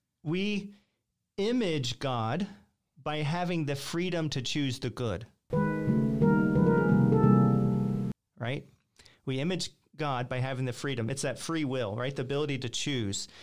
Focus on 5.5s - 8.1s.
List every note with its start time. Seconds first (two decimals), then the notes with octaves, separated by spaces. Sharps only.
5.53 D#3 G#3 B4
5.87 C#3 F#3 A3
6.21 D#3 G3 A#3 A#4
6.55 C#3 F3 G#3 B4
6.66 A#4
6.78 G#4
6.89 C3 D#3 G3 A#3
7.12 A4
7.23 C3 E3 G3 A#3 G#4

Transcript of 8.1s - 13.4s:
right? We image God by having the freedom. It's that free will, right? The ability to choose,